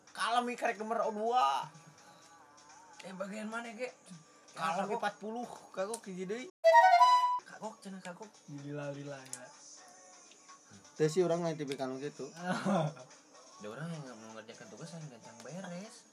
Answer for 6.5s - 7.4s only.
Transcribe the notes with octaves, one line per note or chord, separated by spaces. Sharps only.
E5
A#5
F#5
F5
B5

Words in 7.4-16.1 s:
Kagok cenah kagok. lila lila ya. Teh sih orang lain tipikal gitu ada orang yang nggak mau ngerjakan tugas yang gancang beres